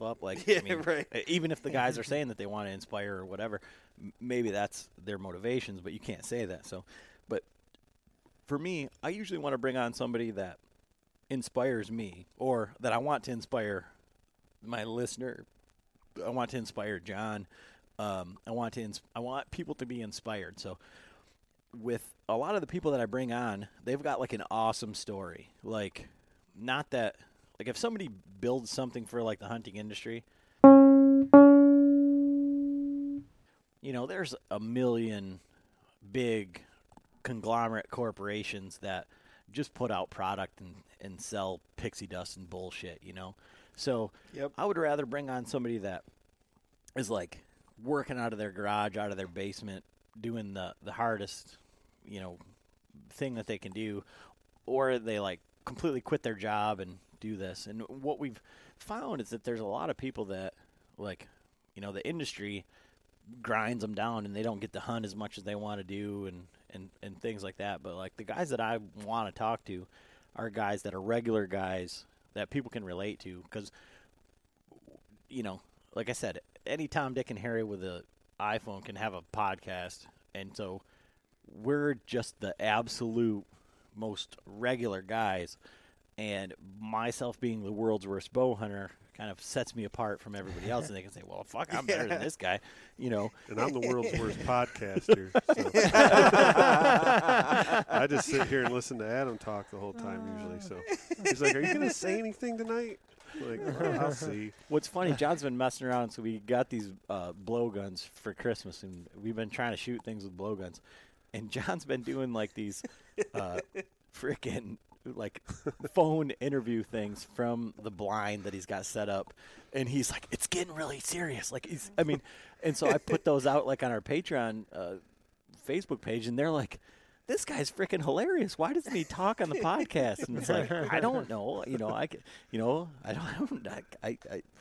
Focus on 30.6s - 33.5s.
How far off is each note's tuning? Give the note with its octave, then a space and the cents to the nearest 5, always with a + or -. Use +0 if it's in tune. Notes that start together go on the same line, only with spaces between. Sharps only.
C#4 -30
C#4 +35